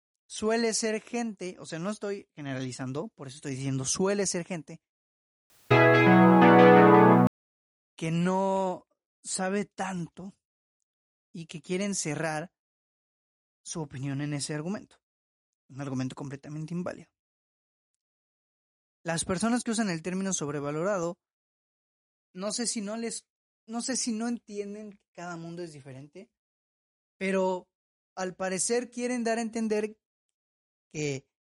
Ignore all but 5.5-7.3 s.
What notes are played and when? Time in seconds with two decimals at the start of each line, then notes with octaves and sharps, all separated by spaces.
5.70 B2 E4 G#4
5.94 E4 G#4
6.06 F#3
6.41 B2 B3 D4
6.58 B3 D4
6.76 F#3 A3
6.94 B3
7.12 B2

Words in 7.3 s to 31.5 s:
que no sabe tanto y que quiere encerrar su opinión en ese argumento. Un argumento completamente inválido. Las personas que usan el término sobrevalorado, no sé si no les, no sé si no entienden que cada mundo es diferente, pero al parecer quieren dar a entender que